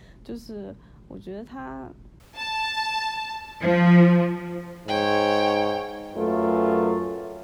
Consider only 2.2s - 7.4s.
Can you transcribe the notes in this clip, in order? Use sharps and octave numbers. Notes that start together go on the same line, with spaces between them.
A5
F3
G#2 C#5 G5
F#2 A3 F4 B4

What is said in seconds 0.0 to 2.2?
就是我觉得它